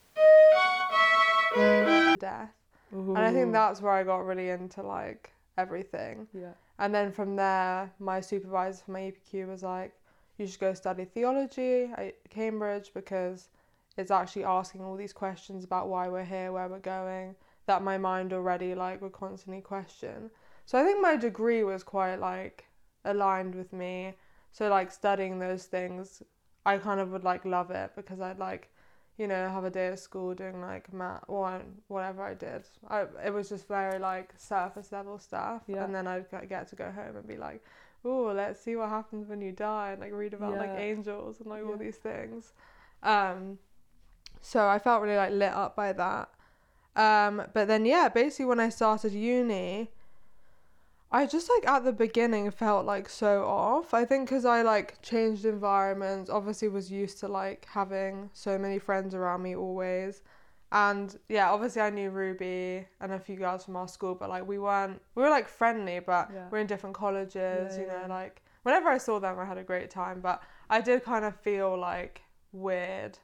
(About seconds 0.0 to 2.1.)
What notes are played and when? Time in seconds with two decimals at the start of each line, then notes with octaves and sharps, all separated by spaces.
0.18 D#5
0.54 F#5 C#6
0.92 E5 C#6
1.53 G#3 B4
1.84 E4 G5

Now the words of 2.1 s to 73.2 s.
death. And I think that's where I got really into like everything. Yeah. And then from there, my supervisor for my EPQ was like, you should go study theology at Cambridge because it's actually asking all these questions about why we're here, where we're going, that my mind already like would constantly question. So I think my degree was quite like aligned with me. So like studying those things, I kind of would like love it because I'd like, you know, have a day at school doing like math or whatever I did. I, it was just very like surface level stuff, Yeah. and then I'd get- get to go home and be like, oh, let's see what happens when you die, and like read about like angels and like all these things. Um, so I felt really like lit up by that. Um, but then yeah, basically when I started uni, I just like at the beginning felt like so off. I think because I like changed environments, obviously was used to like having so many friends around me always. And yeah, obviously I knew Ruby and a few girls from our school, but like we weren't, we were like friendly, but Yeah. we're in different colleges, Yeah, you know, yeah, like whenever I saw them, I had a great time. But I did kind of feel like weird